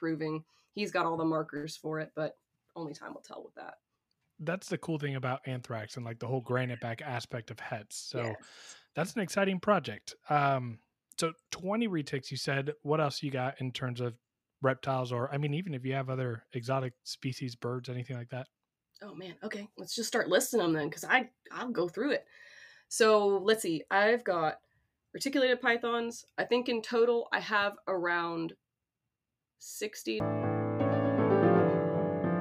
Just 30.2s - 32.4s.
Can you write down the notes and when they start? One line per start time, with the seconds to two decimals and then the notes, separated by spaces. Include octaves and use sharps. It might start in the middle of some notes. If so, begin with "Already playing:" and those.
Already playing: A2 E3 D4 D5
30.41 A2 E3
30.80 A2 C#4 C#5
30.83 E3
30.92 D4 D5
31.05 C#4 C#5
31.18 A2 E3 A3 A4
31.30 G3 G4
31.43 F3 F4
31.56 G2 D3 E3 D4
31.94 G2 E3
32.24 F3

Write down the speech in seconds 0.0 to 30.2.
proving he's got all the markers for it, but only time will tell with that. That's the cool thing about anthrax and like the whole granite back aspect of hets. So that's an exciting project. Um, so 20 retics, you said. What else you got in terms of reptiles, or I mean, even if you have other exotic species, birds, anything like that? Oh man, okay, let's just start listing them then, because I I'll go through it. So let's see, I've got reticulated pythons. I think in total I have around sixty